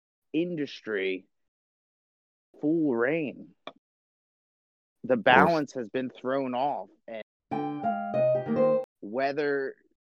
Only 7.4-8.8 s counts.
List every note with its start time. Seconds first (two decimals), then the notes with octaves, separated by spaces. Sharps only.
7.51 D3 G5
7.83 G#3 F5
8.14 C3 D#5
8.35 G4
8.46 D#3 A#3
8.56 C5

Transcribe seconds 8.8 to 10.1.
whether